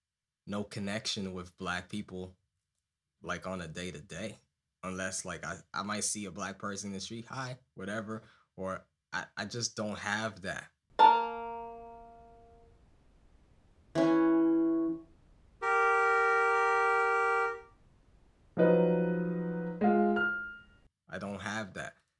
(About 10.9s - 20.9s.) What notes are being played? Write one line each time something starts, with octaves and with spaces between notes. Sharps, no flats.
A#3 A#4 A5
E3 C#4
G4 A#4
F3 F#3 D#4 B4 D#5
G#3 F4
F6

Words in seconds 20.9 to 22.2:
I don't have that.